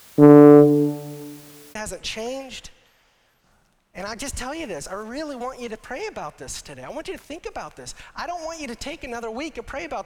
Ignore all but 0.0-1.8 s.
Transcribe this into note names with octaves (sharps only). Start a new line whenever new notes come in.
D3